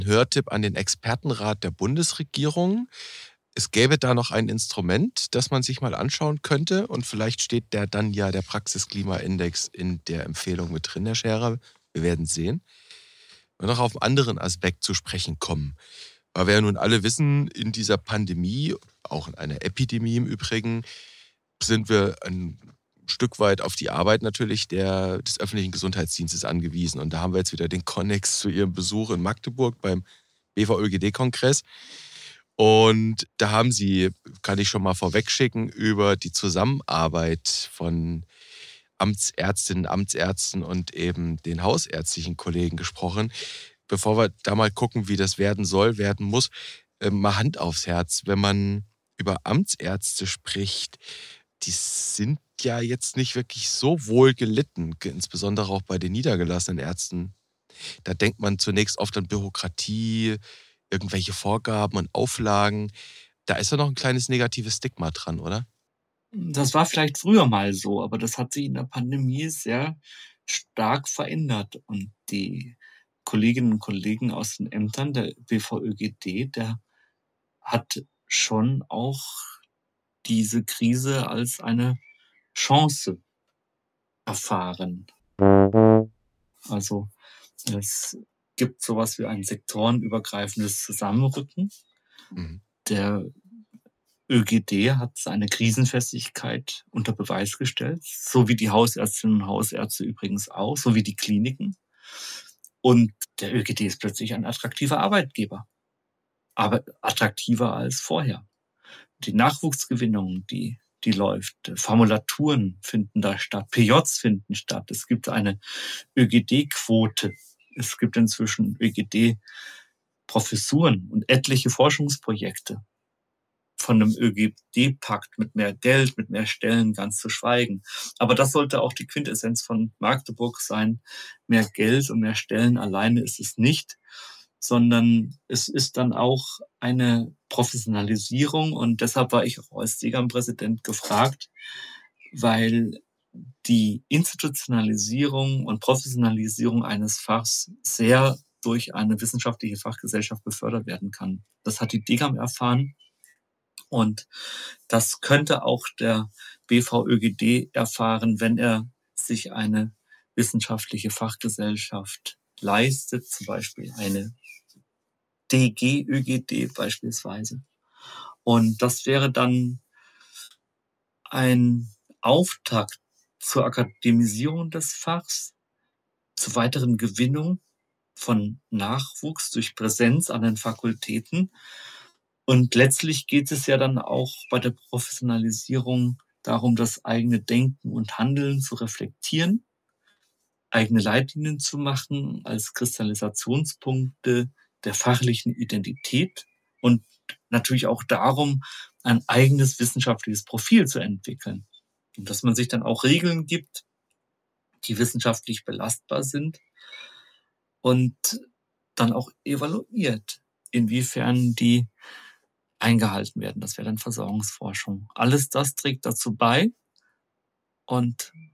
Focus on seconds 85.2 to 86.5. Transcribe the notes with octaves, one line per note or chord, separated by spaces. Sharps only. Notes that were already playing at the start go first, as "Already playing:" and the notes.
G2
A2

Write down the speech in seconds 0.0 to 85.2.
Hörtipp an den Expertenrat der Bundesregierung. Es gäbe da noch ein Instrument, das man sich mal anschauen könnte und vielleicht steht der dann ja der Praxisklimaindex in der Empfehlung mit drin, Herr Scherer. Wir werden sehen. Und noch auf einen anderen Aspekt zu sprechen kommen. Weil wir ja nun alle wissen, in dieser Pandemie, auch in einer Epidemie im Übrigen, sind wir ein Stück weit auf die Arbeit natürlich der, des öffentlichen Gesundheitsdienstes angewiesen. Und da haben wir jetzt wieder den Konnex zu Ihrem Besuch in Magdeburg beim BVÖGD-Kongress. Und da haben Sie, kann ich schon mal vorwegschicken, über die Zusammenarbeit von Amtsärztinnen, Amtsärzten und eben den hausärztlichen Kollegen gesprochen. Bevor wir da mal gucken, wie das werden soll, werden muss, äh, mal Hand aufs Herz. Wenn man über Amtsärzte spricht, die sind ja jetzt nicht wirklich so wohl gelitten, insbesondere auch bei den niedergelassenen Ärzten. Da denkt man zunächst oft an Bürokratie, irgendwelche Vorgaben und Auflagen. Da ist ja noch ein kleines negatives Stigma dran, oder? Das war vielleicht früher mal so, aber das hat sich in der Pandemie sehr stark verändert. Und die Kolleginnen und Kollegen aus den Ämtern der BVÖGD, der hat schon auch diese Krise als eine Chance erfahren.